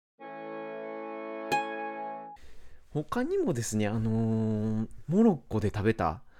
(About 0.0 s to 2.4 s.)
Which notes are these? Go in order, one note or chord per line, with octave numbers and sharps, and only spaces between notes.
E3 A3 C#4
G#5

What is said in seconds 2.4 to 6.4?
他にもですね、あのー、モロッコで食べた